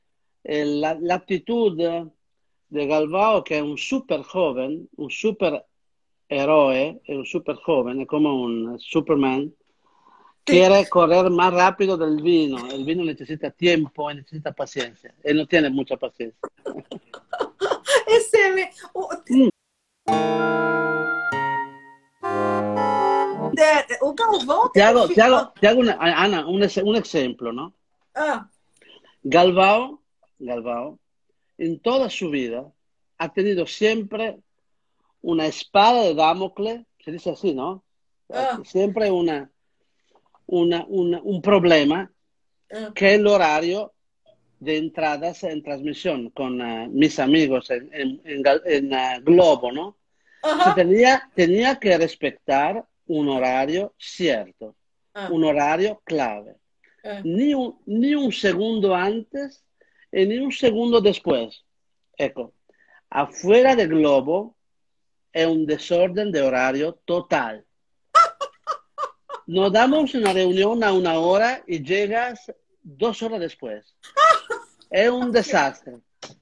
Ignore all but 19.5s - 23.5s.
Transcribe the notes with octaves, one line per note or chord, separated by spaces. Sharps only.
D#3 A3 E4 G5 C#6
F5
C#3 A#5
G#2 F4 G4
C#4 A4 B5
G4
D#3 G3 A3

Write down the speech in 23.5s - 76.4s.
de, o Galvão te hago, te hago, te hago una, Ana, un, un ejemplo, ¿no? Ah. Galvao, Galvao, en toda su vida, ha tenido siempre una espada de Damocles, se dice así, ¿no? Ah. Siempre una, una, una, un problema ah. que el horario de entradas en transmisión con uh, mis amigos en, en, en, en uh, Globo, ¿no? Tenía, tenía que respetar un horario cierto, ah. un horario clave. Ni un, ni un segundo antes y ni un segundo después. Ecco, afuera de Globo es un desorden de horario total. Nos damos una reunión a una hora y llegas dos horas después. Es un desastre.